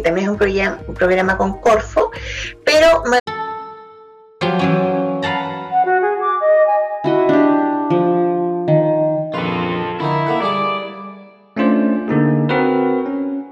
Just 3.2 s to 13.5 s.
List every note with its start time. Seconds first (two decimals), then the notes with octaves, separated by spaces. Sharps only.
3.27 A4
4.41 F3 F#3 F4 G4
4.59 E3 F#3 C#4
5.22 B4 F5 F#5 A5 A#5
5.71 F#5
5.85 F#4
6.02 G#4
6.21 D6
6.41 D#5
6.67 G#5
7.04 E4 F#4 D#5
7.29 D4 G4
7.90 F3
8.68 D#3
9.34 A#1 F4 A4 B4
10.00 D3 D#3 D#4 E4
10.26 A#3 A4 F#5
10.42 G3 G#4 D5 D6
11.56 A3 C#4 D4 F4 C5 D5
12.08 D3 A#3 D#4 G#4
12.49 C4 F#4 A#4 B4
13.06 C#4